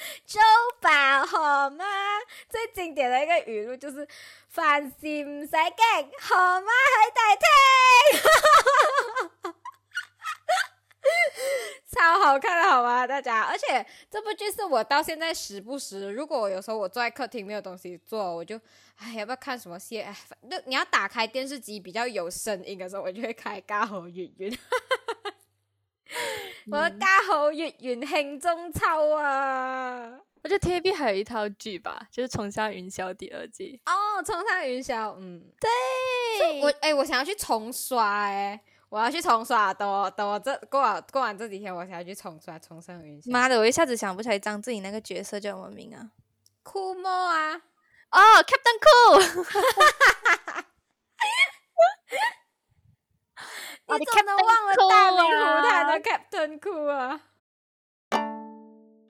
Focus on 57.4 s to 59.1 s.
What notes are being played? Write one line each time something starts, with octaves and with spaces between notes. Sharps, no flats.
A3 D4 A#5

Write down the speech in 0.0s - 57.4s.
周宝红啊，这最经典的一个语录就是“凡事唔使惊，号码喺大厅”，超好看的好吗？大家，而且这部剧是我到现在时不时，如果有时候我坐在客厅没有东西做，我就哎要不要看什么戏？哎，那你要打开电视机比较有声音的时候，我就会开 《家好月圆》。我的《家好月圆》庆中秋啊！我觉得 TVB 还有一套剧吧，就是《冲上云霄》第二季。哦，《冲上云霄》，嗯，对，我哎，我想要去重刷哎，我要去重刷。等我等我这过完过完这几天，我才要去重刷《重生云霄》。妈的，我一下子想不起来张智霖那个角色叫什么名啊？酷猫啊！哦，Captain Cool。你怎么忘了大明湖台的 Captain Cool 啊？